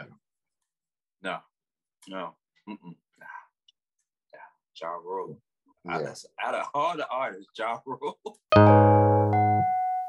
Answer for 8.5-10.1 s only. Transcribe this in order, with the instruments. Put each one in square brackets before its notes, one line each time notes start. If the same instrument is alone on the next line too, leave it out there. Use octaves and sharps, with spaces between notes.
[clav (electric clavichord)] G#2 D#5
[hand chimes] B4 C#5 G#5
F#5